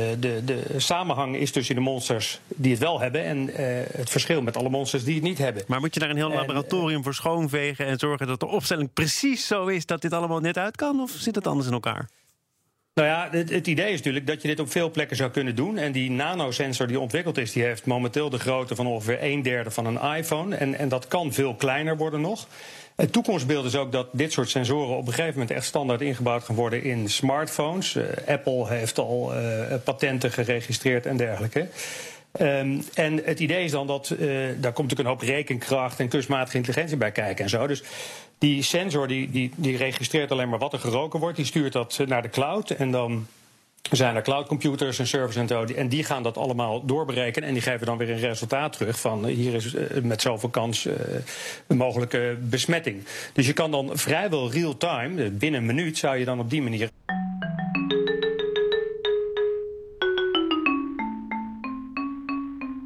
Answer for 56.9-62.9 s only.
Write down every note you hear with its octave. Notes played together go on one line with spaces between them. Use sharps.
F#3
E3
F#3
C#4
G#4
A4
A4
G#4
G#4
A4
G#4
G#4
F#4
F#4
E4
D#4
C#4
A3
A3
C4
C#4
C#4
C4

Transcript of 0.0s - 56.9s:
de, de samenhang is tussen de monsters die het wel hebben en uh, het verschil met alle monsters die het niet hebben. Maar moet je daar een heel en, laboratorium voor schoonvegen en zorgen dat de opstelling precies zo is dat dit allemaal net uit kan? Of zit het anders in elkaar? Nou ja, het, idee is natuurlijk dat je dit op veel plekken zou kunnen doen. En die nanosensor die ontwikkeld is, die heeft momenteel de grootte van ongeveer een derde van een iPhone. En, en dat kan veel kleiner worden nog. Het toekomstbeeld is ook dat dit soort sensoren op een gegeven moment echt standaard ingebouwd gaan worden in smartphones. Uh, Apple heeft al uh, patenten geregistreerd en dergelijke. Um, en het idee is dan dat uh, daar komt natuurlijk een hoop rekenkracht en kunstmatige intelligentie bij kijken en zo. Dus die sensor die, die, die registreert alleen maar wat er geroken wordt. Die stuurt dat naar de cloud en dan zijn er cloudcomputers en servers en zo. En die gaan dat allemaal doorberekenen. En die geven dan weer een resultaat terug van hier is met zoveel kans een mogelijke besmetting. Dus je kan dan vrijwel real-time, binnen een minuut, zou je dan op die manier